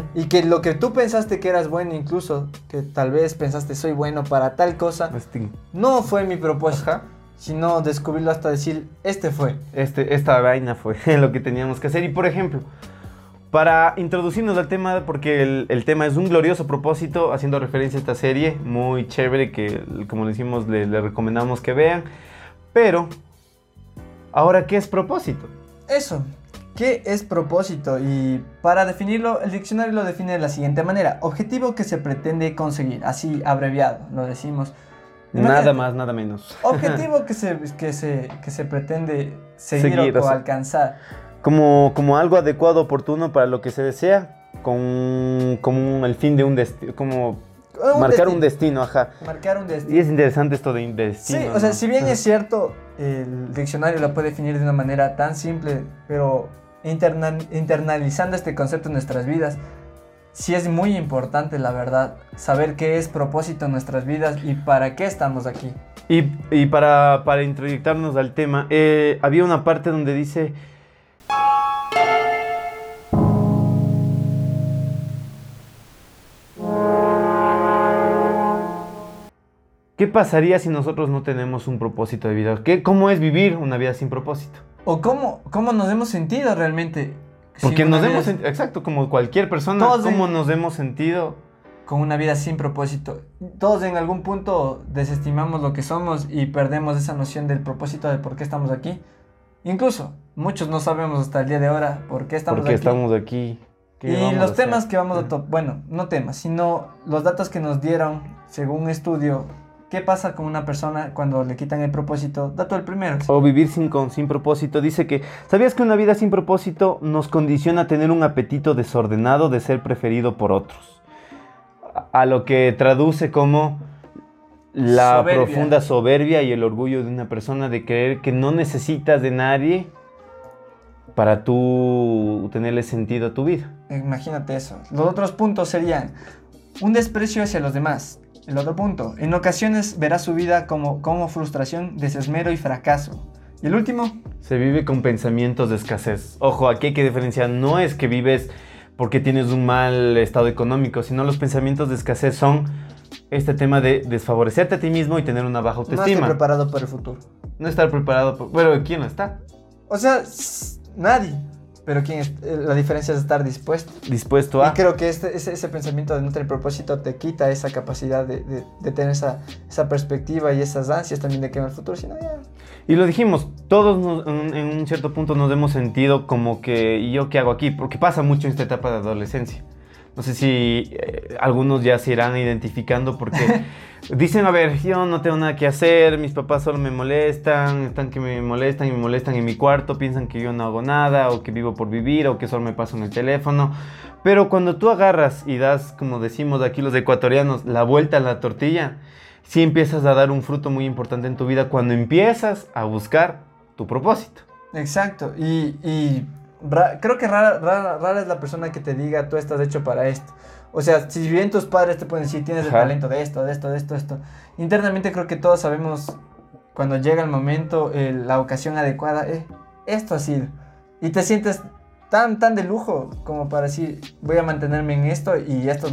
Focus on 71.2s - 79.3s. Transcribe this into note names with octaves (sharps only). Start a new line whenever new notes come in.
G#5 C#6 E6
A4 F5
A2 C#3 E3 G#3
A2 F3 G#3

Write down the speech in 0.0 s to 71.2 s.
Y que lo que tú pensaste que eras bueno, incluso, que tal vez pensaste soy bueno para tal cosa, no fue mi propósito sino descubrirlo hasta decir, este fue. Este, esta vaina fue lo que teníamos que hacer. Y por ejemplo, para introducirnos al tema, porque el, tema es un glorioso propósito, haciendo referencia a esta serie, muy chévere, que como decimos, le, le recomendamos que vean. Pero, ahora, ¿qué es propósito? Eso, ¿Qué es propósito? Y para definirlo, el diccionario lo define de la siguiente manera. Objetivo que se pretende conseguir, así abreviado, lo decimos. Nada más, nada menos. Objetivo que se, que se, que se pretende seguir, o, alcanzar. Como, como algo adecuado, oportuno para lo que se desea, con, como el fin de un destino, como marcar un destino, ajá. Marcar un destino. Y es interesante esto de destino. Sí, o sea, si bien es cierto, el diccionario lo puede definir de una manera tan simple, pero internalizando este concepto en nuestras vidas, sí es muy importante, la verdad, saber qué es propósito en nuestras vidas y para qué estamos aquí. Y, para, para introyectarnos al tema, eh, había una parte donde dice,